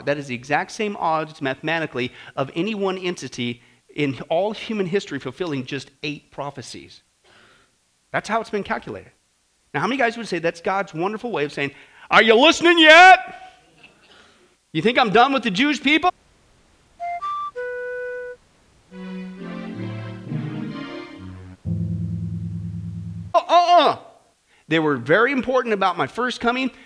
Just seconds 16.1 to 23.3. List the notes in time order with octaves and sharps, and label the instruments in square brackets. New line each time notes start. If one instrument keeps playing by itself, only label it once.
[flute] F5
D6
B4
[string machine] F#3 B4
F3 A3 C4 D4 G4
A2 F#3 E4 C5
B2 D3 D#3 G#3 A#3 D#4
C#4 D#4 F4 A#4 D5 C6
F#2
[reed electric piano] E2 G#2 E3 F3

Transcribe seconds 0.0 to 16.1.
That is the exact same odds mathematically of any one entity in all human history fulfilling just eight prophecies. That's how it's been calculated. Now, how many guys would say that's God's wonderful way of saying, Are you listening yet? You think I'm done with the Jewish people?